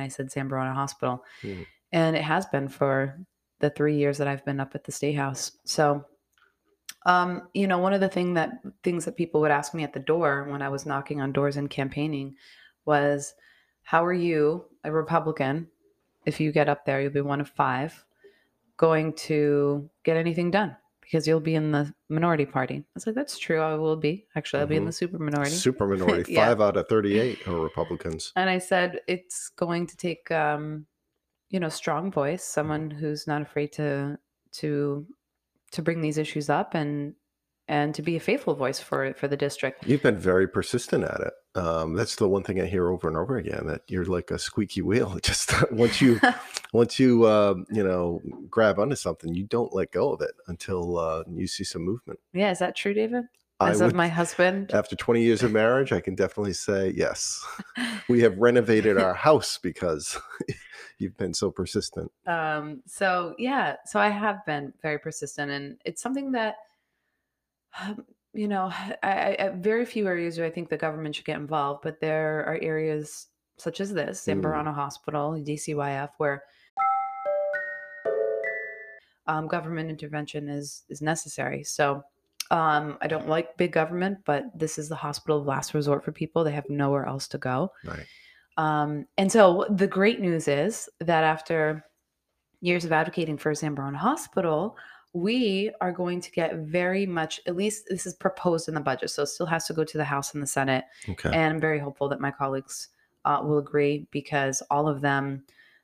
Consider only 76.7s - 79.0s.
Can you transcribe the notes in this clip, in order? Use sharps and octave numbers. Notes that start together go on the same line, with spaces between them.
G5 E6 C7
D5
F#6 A#6
G#4 A4 C5 C#5 E5
A6 B6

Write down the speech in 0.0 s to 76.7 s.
I said Zambarano Hospital, Hmm. and it has been for the three years that I've been up at the State House. So um, you know, one of the thing that things that people would ask me at the door when I was knocking on doors and campaigning was, "How are you, a Republican, if you get up there, you'll be one of five, going to get anything done because you'll be in the minority party?" I was like, "That's true. I will be. Actually, I'll be in Mhm. the super minority." super minority Yeah. five out of 38 are republicans And I said, it's going to take, um, you know, strong voice, someone who's not afraid to to to bring these issues up and and to be a faithful voice for for the district. you've been very persistent at it um, that's the one thing i hear over and over again that you're like a squeaky wheel just once you once you uh, you know grab onto something you don't let go of it until uh, you see some movement yeah, is that true, David? As would- of my husband. after 20 years of marriage, I can definitely say yes. We have renovated our house because you've been so persistent. um, so yeah, so I have been very persistent, and it's something that, um, you know, I, I, very few areas do I think the government should get involved, but there are areas such as this, Mm. Zambarano Hospital, DCYF, where